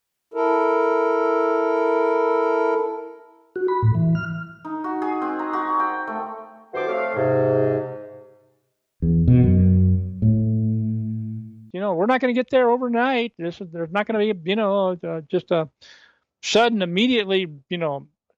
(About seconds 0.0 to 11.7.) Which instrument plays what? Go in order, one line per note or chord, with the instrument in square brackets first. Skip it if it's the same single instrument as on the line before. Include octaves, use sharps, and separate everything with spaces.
[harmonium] E4 A4 A#4
[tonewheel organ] F#4
B5
A2
E3
F6
[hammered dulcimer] D#4
F#4
G#4
C4
A#5
F#4
G5
A3
[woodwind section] G2 E3 F#4 A4 C5 D6
A3 C4 C#5 F5
G#2 C3
[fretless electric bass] E2
B2
F#2
A2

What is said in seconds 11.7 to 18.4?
You know, we're not going to get there overnight. This is there's not going to be you know uh, just a sudden, immediately you know